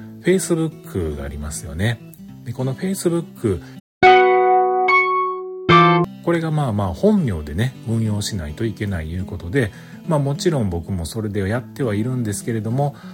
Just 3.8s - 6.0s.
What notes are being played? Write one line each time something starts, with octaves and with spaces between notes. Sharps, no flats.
B3 F#4 F#5
C#6
E3 F4 A4 C5 D6